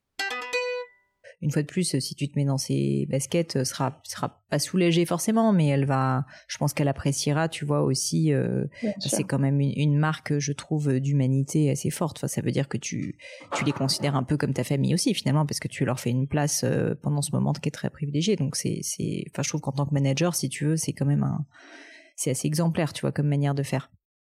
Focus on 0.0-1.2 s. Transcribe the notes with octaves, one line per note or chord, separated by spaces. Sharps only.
G4
B3
B3
B4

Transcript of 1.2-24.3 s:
une fois de plus, si tu te mets dans ses baskets, euh, sera sera pas soulagée forcément, mais elle va, je pense qu'elle appréciera, tu vois aussi. Euh, c'est quand même une, une, marque, je trouve, d'humanité assez forte. Enfin, ça veut dire que tu tu les considères un peu comme ta famille aussi finalement, parce que tu leur fais une place euh, pendant ce moment qui est très privilégié. Donc c'est c'est, enfin, je trouve qu'en tant que manager, si tu veux, c'est quand même un, c'est assez exemplaire, tu vois, comme manière de faire.